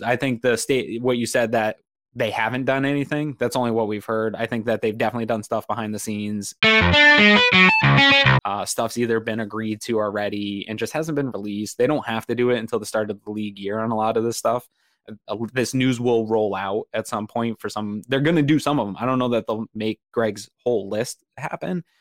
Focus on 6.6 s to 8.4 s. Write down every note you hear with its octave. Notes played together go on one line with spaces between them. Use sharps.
A3
F2
D4
G#3
B4
F#3
A5
C#2
C#4
C#4
C2